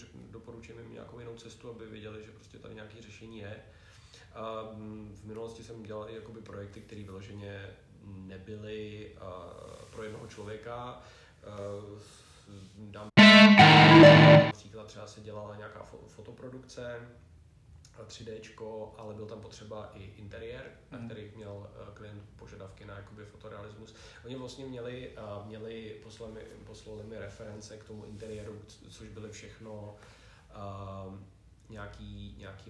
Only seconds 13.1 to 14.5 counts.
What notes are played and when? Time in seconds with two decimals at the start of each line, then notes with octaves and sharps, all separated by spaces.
13.19 G#3 A3 E5
13.59 A2 D#3 F#5
13.91 E4
14.03 D5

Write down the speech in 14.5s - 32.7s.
příklad, třeba se dělala nějaká fo- fotoprodukce, 3D, ale byl tam potřeba i interiér, na Mhm. který měl eh, klient požadavky na jakoby fotorealismus. Oni vlastně měli, měli poslali, mi, poslali mi reference k tomu interiéru, což byly všechno uh, nějaký, nějaký